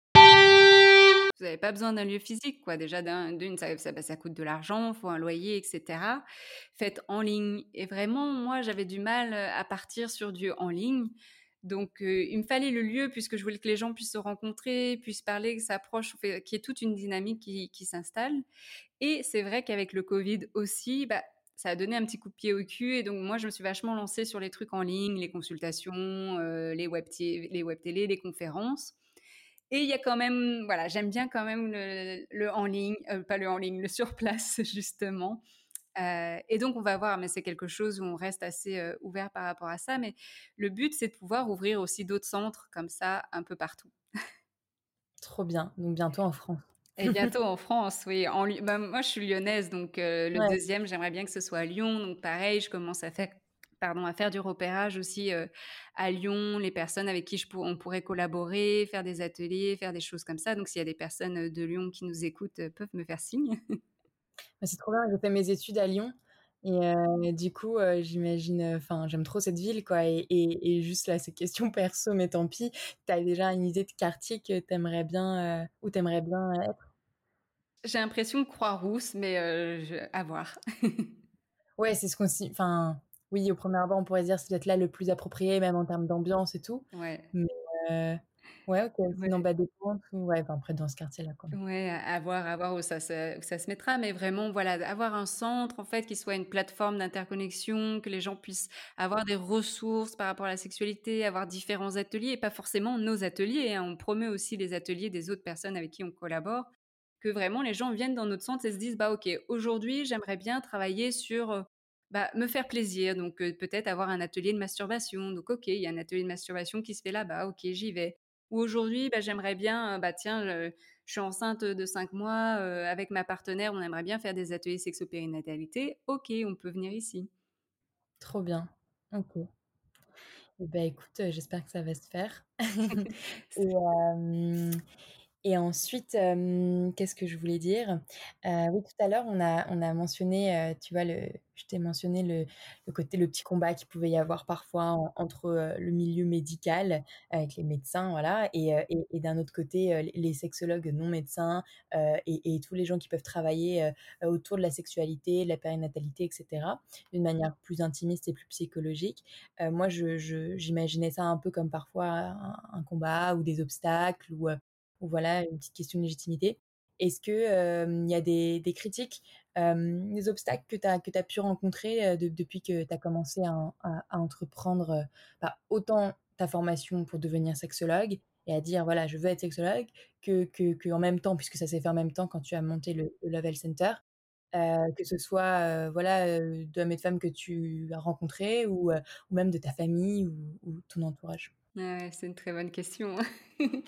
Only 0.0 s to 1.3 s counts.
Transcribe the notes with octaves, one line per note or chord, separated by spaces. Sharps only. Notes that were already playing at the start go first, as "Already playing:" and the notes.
G4 A5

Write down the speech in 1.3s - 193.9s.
Vous n'avez pas besoin d'un lieu physique, quoi. Déjà, d'une, ça, ça, bah, ça, coûte de l'argent, faut un loyer, etc. Faites en ligne. Et vraiment, moi, j'avais du mal euh, à partir sur du en ligne. Donc, euh, il me fallait le lieu puisque je voulais que les gens puissent se rencontrer, puissent parler, que ça approche, qu'il y ait toute une dynamique qui, qui s'installe. Et c'est vrai qu'avec le Covid aussi, bah, ça a donné un petit coup de pied au cul. Et donc, moi, je me suis vachement lancée sur les trucs en ligne, les consultations, euh, les web, les web les conférences. Et il y a quand même, voilà, j'aime bien quand même le, en ligne, euh, pas le en ligne, le sur place justement. Euh, et donc on va voir, mais c'est quelque chose où on reste assez euh, ouvert par rapport à ça. Mais le but, c'est de pouvoir ouvrir aussi d'autres centres comme ça un peu partout. Trop bien. Donc bientôt en France. Et bientôt en France, oui. En, bah, moi, je suis lyonnaise, donc le deuxième, j'aimerais bien que ce soit à Lyon. Donc pareil, je commence à faire pardon, à faire du repérage aussi euh, à Lyon, les personnes avec qui je on pourrait collaborer, faire des ateliers, faire des choses comme ça. Donc, s'il y a des personnes euh, de Lyon qui nous écoutent, euh, peuvent me faire signe. Bah, c'est trop bien. J'ai fait mes études à Lyon. Et du coup, j'imagine, enfin, j'aime trop cette ville, quoi. Et, et, juste là, ces questions perso, mais tant pis. T'as déjà une idée de quartier que t'aimerais bien, où t'aimerais bien être? J'ai l'impression de Croix-Rousse, mais à voir. ouais, c'est ce qu'on, enfin, oui, au premier abord, on pourrait dire c'est peut-être là le plus approprié, même en termes d'ambiance et tout. Ouais. Mais euh, ouais, ok. Ouais. bas des comptes, ouais, ben, après dans ce quartier-là, quoi. Ouais, à voir, à voir où ça, se, où ça se mettra, mais vraiment, voilà, avoir un centre en fait qui soit une plateforme d'interconnexion, que les gens puissent avoir des ressources par rapport à la sexualité, avoir différents ateliers et pas forcément nos ateliers. Hein. On promeut aussi les ateliers des autres personnes avec qui on collabore que vraiment les gens viennent dans notre centre et se disent bah ok aujourd'hui j'aimerais bien travailler sur euh, bah, me faire plaisir. Donc euh, peut-être avoir un atelier de masturbation. Donc ok, il y a un atelier de masturbation qui se fait là-bas. Ok, j'y vais. Ou aujourd'hui, bah, j'aimerais bien, euh, bah tiens, je, suis enceinte de cinq mois euh, avec ma partenaire, on aimerait bien faire des ateliers sexo-périnatalité. Ok, on peut venir ici. Trop bien. Ok. Eh ben, écoute, j'espère que ça va se faire. et, et ensuite, euh, qu'est-ce que je voulais dire? Euh, Oui, tout à l'heure, on a, on a mentionné, euh, tu vois, le, je t'ai mentionné le, le, côté, le petit combat qu'il pouvait y avoir parfois entre le milieu médical avec les médecins, voilà, et, et, d'un autre côté, les sexologues non médecins et, et, tous les gens qui peuvent travailler autour de la sexualité, de la périnatalité, etc., d'une manière plus intimiste et plus psychologique. moi, je, je, j'imaginais ça un peu comme parfois un, un combat ou des obstacles ou ou voilà une petite question de légitimité. Est-ce que il euh, y a des, des critiques, euh, des obstacles que tu as que as pu rencontrer euh, depuis que tu as commencé à, entreprendre bah, autant ta formation pour devenir sexologue et à dire voilà je veux être sexologue que que, en même temps puisque ça s'est fait en même temps quand tu as monté le, le Level Center que ce soit voilà d'hommes et de femmes que tu as rencontrés ou, ou même de ta famille ou, ton entourage? C'est une très bonne question